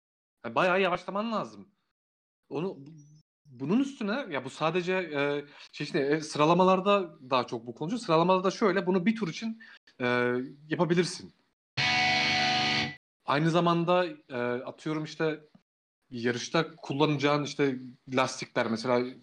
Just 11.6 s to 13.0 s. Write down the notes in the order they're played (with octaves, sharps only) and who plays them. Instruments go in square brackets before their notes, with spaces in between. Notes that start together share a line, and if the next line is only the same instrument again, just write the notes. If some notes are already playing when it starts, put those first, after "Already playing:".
[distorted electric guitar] D2 B3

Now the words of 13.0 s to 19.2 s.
Aynı zamanda e, atıyorum işte yarışta kullanacağın işte lastikler mesela